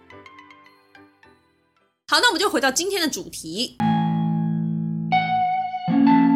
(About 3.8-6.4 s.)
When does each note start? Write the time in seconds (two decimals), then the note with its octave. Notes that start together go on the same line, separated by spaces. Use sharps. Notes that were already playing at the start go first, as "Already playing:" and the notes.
Already playing: A2 E3 A3 G#5
5.12 F#5
5.88 F3 A#3 C#4
6.07 A5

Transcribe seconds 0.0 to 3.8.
好，那我们就回到今天的主题。